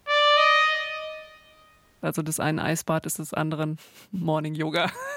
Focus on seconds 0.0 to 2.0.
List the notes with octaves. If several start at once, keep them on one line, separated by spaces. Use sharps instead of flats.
D5
D#5